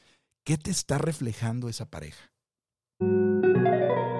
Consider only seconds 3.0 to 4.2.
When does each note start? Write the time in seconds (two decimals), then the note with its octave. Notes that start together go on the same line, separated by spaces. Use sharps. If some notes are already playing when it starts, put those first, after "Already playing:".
Already playing: G#2 F#3 F#4
3.43 F#4
3.55 B2 F#3 G#4
3.65 F5
3.73 D#5
3.82 D5
3.90 B4
3.96 A#4